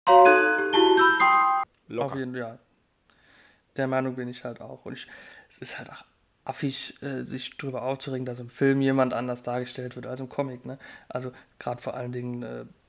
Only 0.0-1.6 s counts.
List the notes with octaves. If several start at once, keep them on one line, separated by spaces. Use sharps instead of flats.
F#4 C#5 F5 A#5 C6
D#4 A4 F#6 G#6 D#7
G4
E4 F#4 G4 A5 G7
B5 E6 G6
G5 C6 D#6 C7